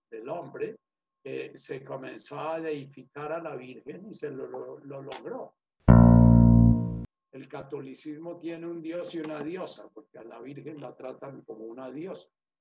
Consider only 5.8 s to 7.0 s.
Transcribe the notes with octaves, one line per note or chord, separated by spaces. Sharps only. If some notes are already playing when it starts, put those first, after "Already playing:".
A#1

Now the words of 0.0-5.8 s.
hombre, eh, se comenzó a deificar a la Virgen y se lo, lo, logró.